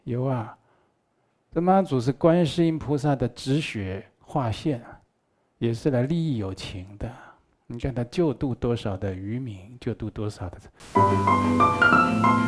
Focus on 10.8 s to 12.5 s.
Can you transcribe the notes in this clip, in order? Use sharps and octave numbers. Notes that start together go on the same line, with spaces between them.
G2 B5
G2
E2 C6
E2
B2 D6
E2
F6
F3 E6
A2
B2 C6